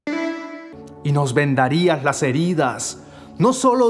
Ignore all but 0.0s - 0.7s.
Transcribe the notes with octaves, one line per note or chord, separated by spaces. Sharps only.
D4
E4